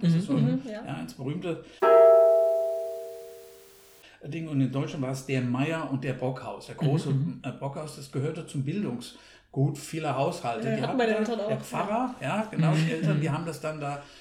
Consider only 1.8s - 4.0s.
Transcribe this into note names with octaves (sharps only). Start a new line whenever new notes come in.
G4 G#4 A#4 E5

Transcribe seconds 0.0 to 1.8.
Das ist so ein, Mhm, ja. ja. ein berühmtes